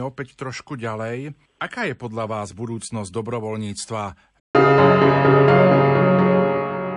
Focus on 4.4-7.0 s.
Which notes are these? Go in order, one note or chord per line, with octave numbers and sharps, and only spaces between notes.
C#3 F5
F#2
C#3
C#3
F#3 F5
C#3
F#3
F#3